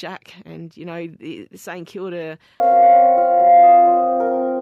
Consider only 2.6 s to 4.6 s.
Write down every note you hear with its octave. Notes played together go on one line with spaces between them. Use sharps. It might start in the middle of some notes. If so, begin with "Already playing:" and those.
Already playing: A#3 C4 C#4 F5
F#3
F#5
C4
F4 F5
F#3 F5
F#3 D#5
F3 C5
C4
A#4
C4